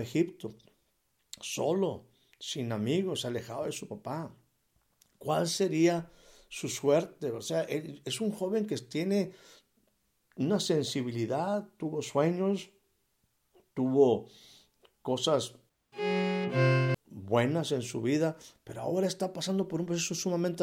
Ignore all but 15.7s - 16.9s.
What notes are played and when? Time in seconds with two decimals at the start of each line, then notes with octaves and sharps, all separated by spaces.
15.95 F#3 G#4
16.50 C3 F4 C5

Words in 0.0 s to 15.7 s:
Egipto? solo, sin amigos, alejado de su papá. ¿Cuál sería su suerte? O sea, es un joven que tiene una sensibilidad, tuvo sueños, tuvo cosas